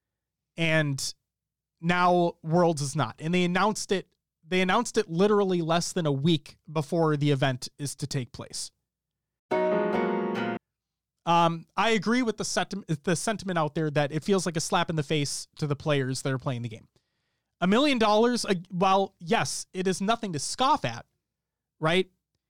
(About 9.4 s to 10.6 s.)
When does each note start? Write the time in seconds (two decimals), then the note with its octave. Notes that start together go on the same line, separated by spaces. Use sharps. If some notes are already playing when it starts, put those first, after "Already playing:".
9.51 F#3 B3 D#4 F#4
9.71 F3 G#3
9.93 F3 F#3 A#3 B3 F#4
10.35 A#2 F3 B3